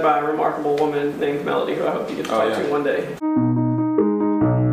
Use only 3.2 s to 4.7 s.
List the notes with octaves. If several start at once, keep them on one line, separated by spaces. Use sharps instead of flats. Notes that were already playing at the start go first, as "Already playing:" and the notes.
Already playing: D#4
B2
D#4
D#4
G#3
D#4
B1